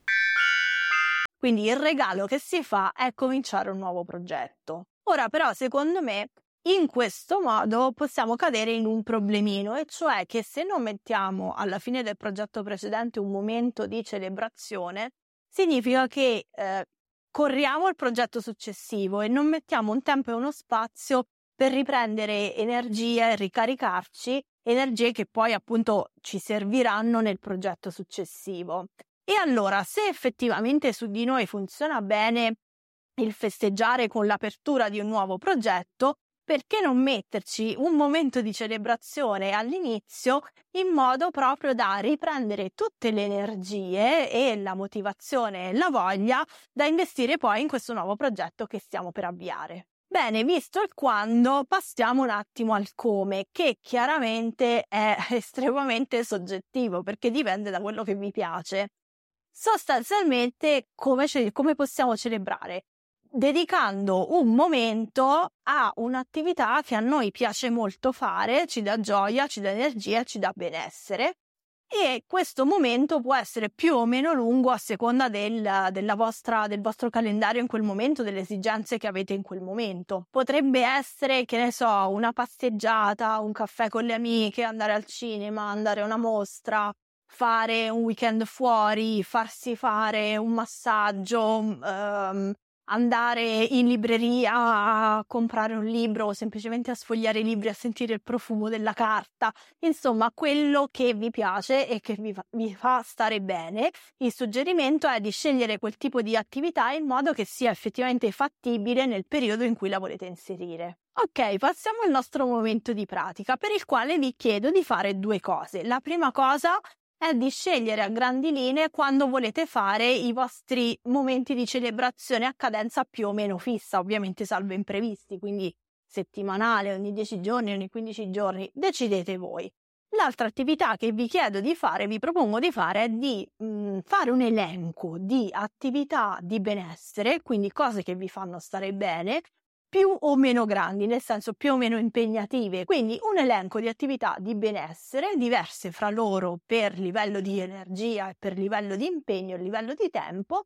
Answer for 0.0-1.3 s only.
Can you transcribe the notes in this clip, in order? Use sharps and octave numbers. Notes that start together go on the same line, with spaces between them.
G6 A6 B6 C#7 D7
F6 F#6 C#7 F7 F#7
D#6 C7 D7 E7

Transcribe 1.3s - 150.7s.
Quindi il regalo che si fa è cominciare un nuovo progetto. Ora però, secondo me, in questo modo possiamo cadere in un problemino, e cioè che se non mettiamo alla fine del progetto precedente un momento di celebrazione, significa che eh, corriamo al progetto successivo e non mettiamo un tempo e uno spazio per riprendere energie e ricaricarci, energie che poi appunto ci serviranno nel progetto successivo. E allora, se effettivamente su di noi funziona bene il festeggiare con l'apertura di un nuovo progetto, perché non metterci un momento di celebrazione all'inizio in modo proprio da riprendere tutte le energie e la motivazione e la voglia da investire poi in questo nuovo progetto che stiamo per avviare. Bene, visto il quando, passiamo un attimo al come, che chiaramente è estremamente soggettivo perché dipende da quello che vi piace. Sostanzialmente, come, ce- come possiamo celebrare? Dedicando un momento a un'attività che a noi piace molto fare, ci dà gioia, ci dà energia, ci dà benessere. E questo momento può essere più o meno lungo a seconda del, della vostra, del vostro calendario in quel momento, delle esigenze che avete in quel momento. Potrebbe essere, che ne so, una passeggiata, un caffè con le amiche, andare al cinema, andare a una mostra, fare un weekend fuori, farsi fare un massaggio, um, andare in libreria a comprare un libro o semplicemente a sfogliare i libri, a sentire il profumo della carta, insomma quello che vi piace e che vi fa, vi fa stare bene. Il suggerimento è di scegliere quel tipo di attività in modo che sia effettivamente fattibile nel periodo in cui la volete inserire. Ok, passiamo al nostro momento di pratica per il quale vi chiedo di fare due cose. La prima cosa è di scegliere a grandi linee quando volete fare i vostri momenti di celebrazione a cadenza più o meno fissa, ovviamente salvo imprevisti, quindi settimanale, ogni 10 giorni, ogni 15 giorni, decidete voi. L'altra attività che vi chiedo di fare, vi propongo di fare, è di mh, mm, fare un elenco di attività di benessere, quindi cose che vi fanno stare bene, più o meno grandi, nel senso più o meno impegnative, quindi un elenco di attività di benessere diverse fra loro per livello di energia e per livello di impegno e livello di tempo,